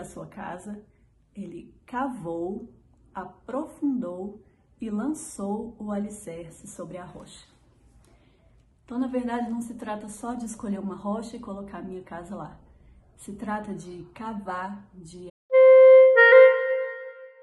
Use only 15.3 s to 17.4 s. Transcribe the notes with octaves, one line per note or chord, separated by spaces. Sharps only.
C5
A#4
C5